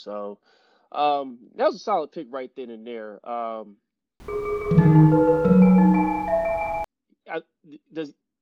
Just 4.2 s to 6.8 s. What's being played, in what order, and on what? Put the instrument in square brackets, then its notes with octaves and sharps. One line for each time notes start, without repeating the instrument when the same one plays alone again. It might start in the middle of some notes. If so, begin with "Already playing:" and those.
[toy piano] G#4
G#4
G#4
[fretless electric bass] E3
[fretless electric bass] D#3 [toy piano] D#4
[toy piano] D#4
B4
B4
[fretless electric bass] F#3 [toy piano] A#4
[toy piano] G#5
D#4
G#5
G#5
E5
G#5
G#5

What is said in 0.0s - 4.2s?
So um, that was a solid pick right then and there. Um,